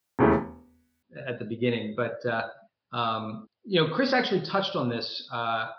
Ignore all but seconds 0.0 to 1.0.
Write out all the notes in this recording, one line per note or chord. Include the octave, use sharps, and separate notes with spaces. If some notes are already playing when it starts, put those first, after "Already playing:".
E1 D#2 C#3 E3 A3